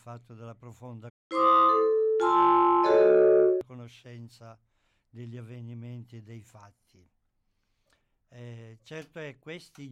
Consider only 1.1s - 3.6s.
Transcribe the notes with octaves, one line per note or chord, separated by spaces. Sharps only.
E4 C5 C6 D6 D#6
A4
F4 G#5 A5 C6 E6
F#4 G#4 A4 C#5 D#5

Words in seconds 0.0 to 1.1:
fatto della profonda